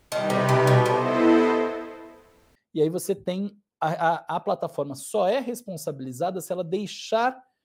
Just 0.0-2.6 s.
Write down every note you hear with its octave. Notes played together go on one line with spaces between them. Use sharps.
D#3 G3 D#4 G4 B4
C3
C3
B2
C3 B3 E4 A4 C5 D#5